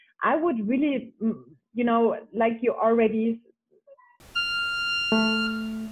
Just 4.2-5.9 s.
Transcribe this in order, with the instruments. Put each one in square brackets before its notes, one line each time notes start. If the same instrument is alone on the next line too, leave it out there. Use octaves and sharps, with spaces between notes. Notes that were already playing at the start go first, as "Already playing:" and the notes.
[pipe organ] F6
[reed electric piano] A3